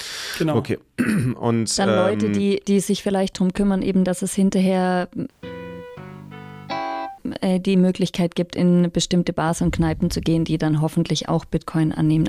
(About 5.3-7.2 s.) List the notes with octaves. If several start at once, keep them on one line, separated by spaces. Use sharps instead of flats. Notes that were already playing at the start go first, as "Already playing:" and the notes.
F2 A2 F3 B4
G1 F#3
B3 A4
E3 C#4 E4 F#4 G#4 G5